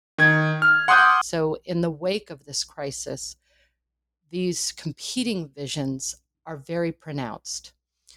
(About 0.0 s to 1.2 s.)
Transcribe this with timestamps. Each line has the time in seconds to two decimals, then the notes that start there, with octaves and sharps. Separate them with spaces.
0.18 D#3 G#6
0.62 F6
0.88 F#5 C6 D6 D#6 F#6 G6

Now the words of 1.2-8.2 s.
So in the wake of this crisis, these competing visions are very pronounced.